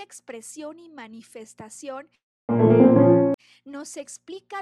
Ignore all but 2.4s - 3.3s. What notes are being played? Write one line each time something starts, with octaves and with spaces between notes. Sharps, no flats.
A#2 A#3
A3
F3 A#3
A#2 C4
F3 C#4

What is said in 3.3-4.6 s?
nos explica